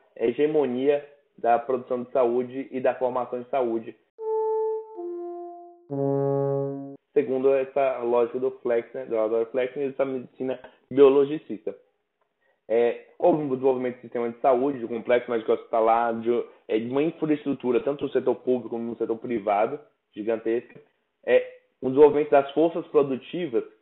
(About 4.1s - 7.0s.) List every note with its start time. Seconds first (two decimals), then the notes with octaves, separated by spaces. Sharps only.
4.21 A4
4.98 F4
5.91 C#3